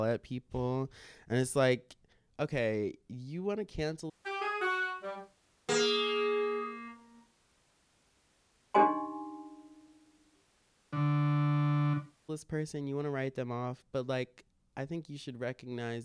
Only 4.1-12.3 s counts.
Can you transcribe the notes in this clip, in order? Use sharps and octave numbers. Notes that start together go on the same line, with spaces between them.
G4
G#4
F#4
G3
A#3 G#4
D4 D#4 G4 D#5 G#5 C6
D3